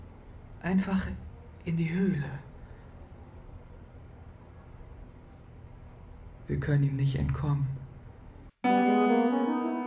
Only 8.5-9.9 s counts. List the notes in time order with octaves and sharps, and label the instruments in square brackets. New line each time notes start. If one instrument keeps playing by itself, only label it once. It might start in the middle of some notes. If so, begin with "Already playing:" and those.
[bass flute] G3 [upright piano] B3
[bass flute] G#3
A#3
C#4
D#4
E4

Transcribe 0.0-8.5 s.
einfach in die Höhle. Wir können ihm nicht entkommen.